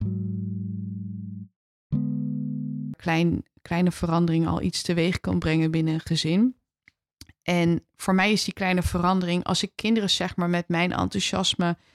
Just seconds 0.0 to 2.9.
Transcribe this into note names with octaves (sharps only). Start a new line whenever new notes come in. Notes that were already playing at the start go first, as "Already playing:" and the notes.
G#2 F#3
D3 G#3 B3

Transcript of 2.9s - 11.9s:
klein, kleine verandering al iets teweeg kan brengen binnen een gezin. En voor mij is die kleine verandering, als ik kinderen zeg maar met mijn enthousiasme